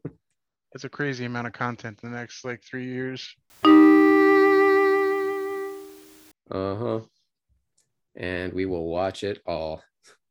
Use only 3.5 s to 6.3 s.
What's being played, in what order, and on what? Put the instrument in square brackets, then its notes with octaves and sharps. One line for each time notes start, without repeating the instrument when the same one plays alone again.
[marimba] D#4 [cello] G4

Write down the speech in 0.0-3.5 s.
It's a crazy amount of content in the next like three years.